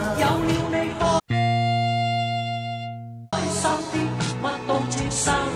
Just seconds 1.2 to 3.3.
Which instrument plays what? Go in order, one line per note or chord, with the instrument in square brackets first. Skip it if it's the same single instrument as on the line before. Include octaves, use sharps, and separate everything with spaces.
[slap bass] A#2 [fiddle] F5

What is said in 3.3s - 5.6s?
心啲，乜都稱心